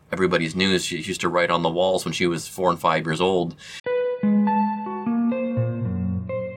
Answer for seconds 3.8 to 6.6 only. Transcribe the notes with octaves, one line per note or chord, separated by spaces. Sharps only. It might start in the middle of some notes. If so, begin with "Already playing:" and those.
B4
G#3
A5
F#4
A#3
C5
A#2
F#2
C5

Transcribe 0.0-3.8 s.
Everybody's News. She used to write on the walls when she was four and five years old,